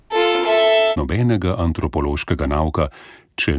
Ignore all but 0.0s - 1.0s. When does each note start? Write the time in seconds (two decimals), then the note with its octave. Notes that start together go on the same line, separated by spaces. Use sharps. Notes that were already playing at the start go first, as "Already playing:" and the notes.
0.12 F4 A4
0.45 A4 E5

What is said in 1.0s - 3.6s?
nobenega antropološkega nauka, če